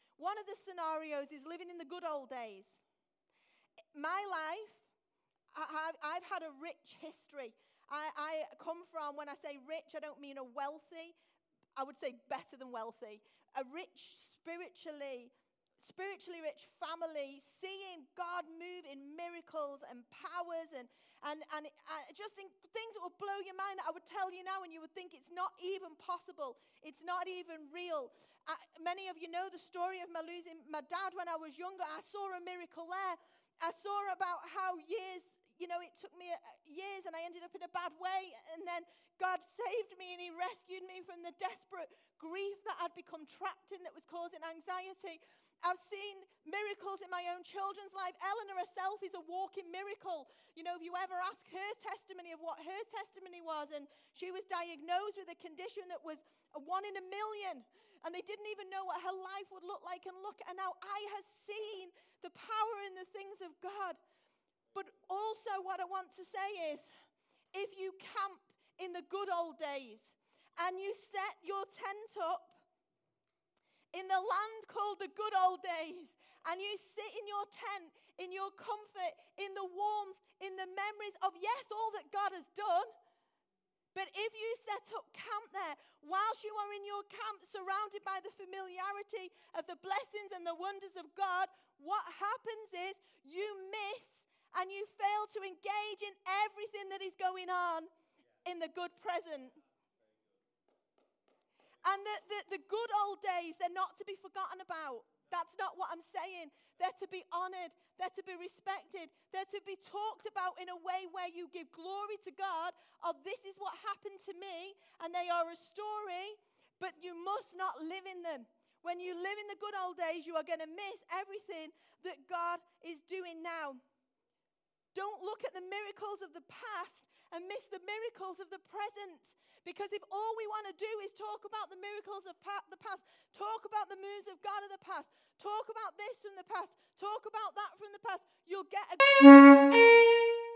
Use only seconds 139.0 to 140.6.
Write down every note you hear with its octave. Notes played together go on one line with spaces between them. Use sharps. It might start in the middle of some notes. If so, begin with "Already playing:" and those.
Already playing: C#5
C#4
A#4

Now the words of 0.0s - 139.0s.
One of the scenarios is living in the good old days. My life, I've had a rich history. I, come from, when I say rich, I don't mean a wealthy, I would say better than wealthy, a rich spiritually, spiritually rich family, seeing God move in miracles and powers and, and, and uh, just in things that would blow your mind that I would tell you now and you would think it's not even possible. It's not even real. Uh, many of you know the story of my losing my dad when I was younger. I saw a miracle there. I saw about how years you know, it took me uh, years and I ended up in a bad way. And then God saved me and He rescued me from the desperate grief that I'd become trapped in that was causing anxiety. I've seen miracles in my own children's life. Eleanor herself is a walking miracle. You know, if you ever ask her testimony of what her testimony was, and she was diagnosed with a condition that was a one in a million, and they didn't even know what her life would look like. And look, and now I have seen the power in the things of God. But also, what I want to say is if you camp in the good old days and you set your tent up in the land called the good old days, and you sit in your tent, in your comfort, in the warmth, in the memories of, yes, all that God has done. But if you set up camp there, whilst you are in your camp, surrounded by the familiarity of the blessings and the wonders of God, what happens is you miss and you fail to engage in everything that is going on in the good present. And the, the, the good old days, they're not to be forgotten about. That's not what I'm saying. They're to be honored. They're to be respected. They're to be talked about in a way where you give glory to God of this is what happened to me, and they are a story, but you must not live in them. When you live in the good old days, you are going to miss everything that God is doing now. Don't look at the miracles of the past and miss the miracles of the present. Because if all we want to do is talk about the miracles of pa- the past, talk about the moves of God of the past, talk about this from the past, talk about that from the past, you'll get a